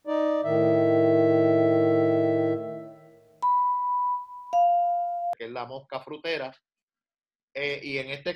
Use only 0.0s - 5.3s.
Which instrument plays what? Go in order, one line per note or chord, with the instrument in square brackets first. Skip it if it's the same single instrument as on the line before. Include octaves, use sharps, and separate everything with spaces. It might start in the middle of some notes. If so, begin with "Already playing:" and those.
[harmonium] D#4 D5
A2 D#3 E5
[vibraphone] B5
F5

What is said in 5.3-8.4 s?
que es la mosca frutera. Eh, y en este